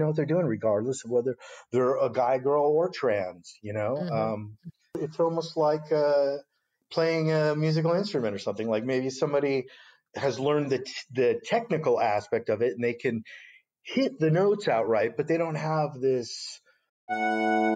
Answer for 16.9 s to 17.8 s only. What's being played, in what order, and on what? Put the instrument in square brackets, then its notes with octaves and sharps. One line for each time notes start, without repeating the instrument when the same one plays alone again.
[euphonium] A2 [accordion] F#5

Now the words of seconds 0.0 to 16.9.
know what they're doing, regardless of whether they're a guy, girl, or trans. You know, Mhm. um, it's almost like uh, playing a musical instrument or something. Like maybe somebody has learned the t- the technical aspect of it and they can hit the notes outright, but they don't have this